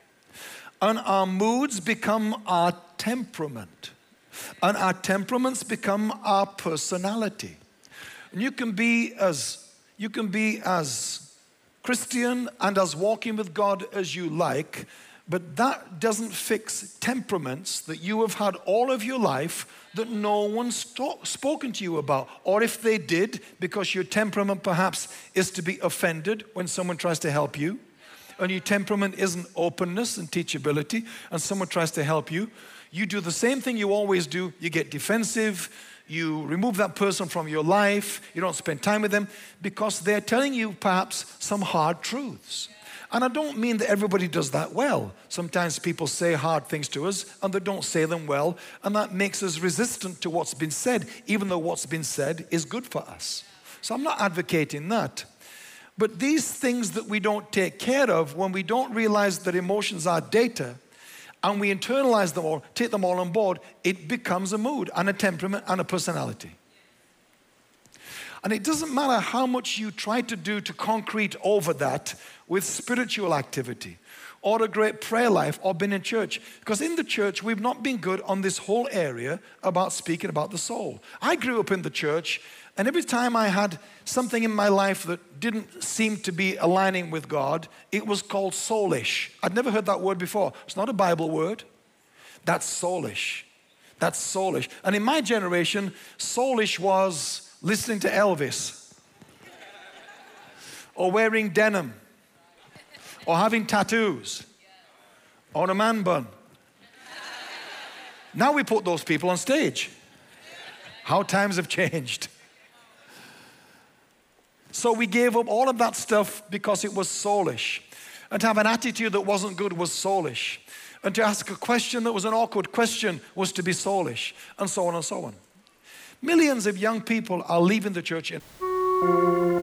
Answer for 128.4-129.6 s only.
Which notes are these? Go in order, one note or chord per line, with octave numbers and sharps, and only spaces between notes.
F#4
F3 F4